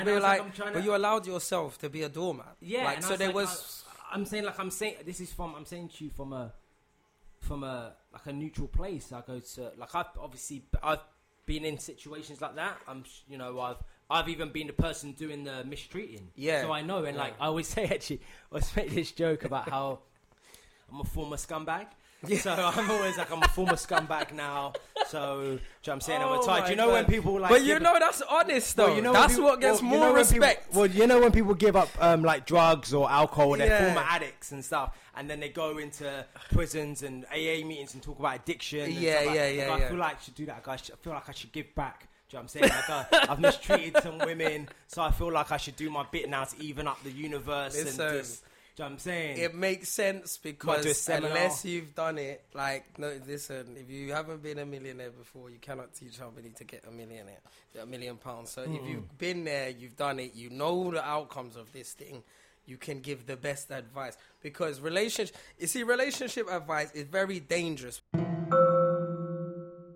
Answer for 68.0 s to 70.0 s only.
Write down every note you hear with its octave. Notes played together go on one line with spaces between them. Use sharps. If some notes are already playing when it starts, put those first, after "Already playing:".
E3 F3
C5 C#6 E6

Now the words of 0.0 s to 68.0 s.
And were like, like, but to- you allowed yourself to be a doormat. Yeah, like so there like, was. I, am saying like I'm saying this is from I'm saying to you from a from a like a neutral place. I go to like I've obviously I've been in situations like that. I'm you know I've I've even been the person doing the mistreating. Yeah. So I know, and like I always say actually, I always make this joke about how I'm a former scumbag. So I'm always like I'm a former scumbag now. So do you know what I'm saying? I'm Oh retired. You know when God. people like but you know that's honest though. well, you know that's people- what gets well, you more know when people- respect. well, you know when people give up um, like drugs or alcohol, they're Yeah. former addicts and stuff, and then they go into prisons and AA meetings and talk about addiction. And Yeah, stuff like- yeah, yeah, I yeah. feel like I should do that. Guys, I feel like I should give back. Do you know what I'm saying? Like, uh, I've mistreated some women, so I feel like I should do my bit now to even up the universe Listen. and just. Do you know what I'm saying? it makes sense Might do a because unless you've done it, like no, listen, if you haven't been a millionaire before, you cannot teach somebody to get a millionaire, a million pounds. So if Mm. you've been there, you've done it, you know the outcomes of this thing. you can give the best advice because relationship you see relationship advice is very dangerous